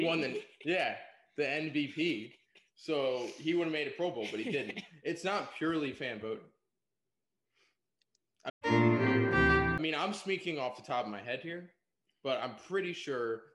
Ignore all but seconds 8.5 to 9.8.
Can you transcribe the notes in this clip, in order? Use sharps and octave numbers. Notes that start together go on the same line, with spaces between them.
A#2 A3 D4 F4 A#4
A2 F3 C4 G4
D2 C3 E3 G4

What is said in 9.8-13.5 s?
mean, I'm speaking off the top of my head here, but I'm pretty sure